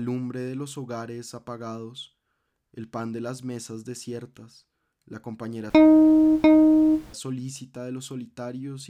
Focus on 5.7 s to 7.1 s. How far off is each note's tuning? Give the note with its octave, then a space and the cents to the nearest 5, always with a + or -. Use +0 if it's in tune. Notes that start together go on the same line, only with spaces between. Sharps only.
D#4 +5
D#4 +0